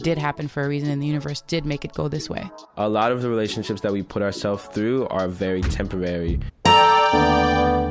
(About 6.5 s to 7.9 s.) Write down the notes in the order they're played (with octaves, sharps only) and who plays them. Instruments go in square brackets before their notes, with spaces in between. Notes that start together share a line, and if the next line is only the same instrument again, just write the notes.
[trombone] A4 [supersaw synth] D5 G5 [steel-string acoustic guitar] A#5
[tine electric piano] D#2 D3 A3 [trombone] B3
[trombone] B3